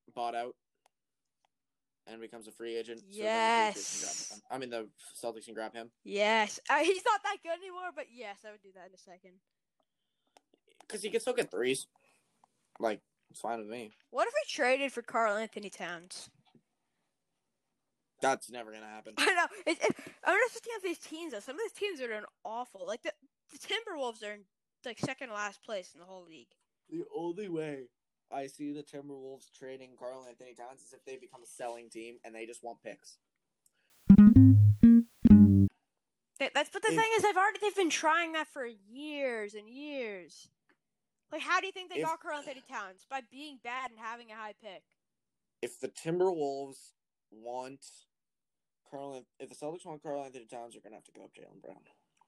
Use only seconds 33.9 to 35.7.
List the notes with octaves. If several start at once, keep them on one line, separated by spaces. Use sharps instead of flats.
G3
G#3
A#3
G#2 C4
A#3
A#3
G2 G#3